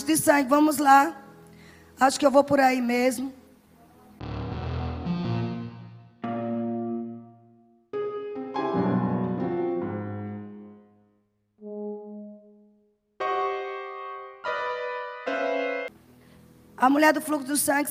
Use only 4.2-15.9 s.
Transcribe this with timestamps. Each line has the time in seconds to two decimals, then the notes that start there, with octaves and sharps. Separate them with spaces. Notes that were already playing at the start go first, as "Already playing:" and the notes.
4.21 D1
4.50 E1
5.06 F3
5.24 A#2
6.24 A#2
7.93 G#4
8.35 C4
8.54 E4 G4 G#5 C6
8.73 F#1 G2 B2 F#3 D4
9.38 F3 C4 F#4
9.82 G#2
11.61 G#3
13.20 G4 C5 D#5 F#5 C#6
14.44 B4 D5 D#5 B5 F6
15.26 C#4 B4 C5 E5 F5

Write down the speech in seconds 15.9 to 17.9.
A mulher do fluxo do sangue,